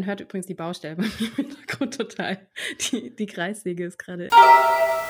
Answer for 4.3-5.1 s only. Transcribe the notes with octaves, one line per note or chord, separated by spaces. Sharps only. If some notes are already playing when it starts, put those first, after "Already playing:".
A#4
G4
E5